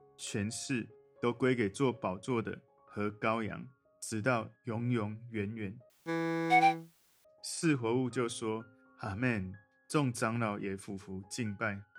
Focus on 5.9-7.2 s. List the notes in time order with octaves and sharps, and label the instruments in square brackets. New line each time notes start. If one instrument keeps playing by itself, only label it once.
[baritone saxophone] E3
[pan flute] F#5
G5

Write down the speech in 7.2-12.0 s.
四活物就说：阿门。众长老也俯伏敬拜。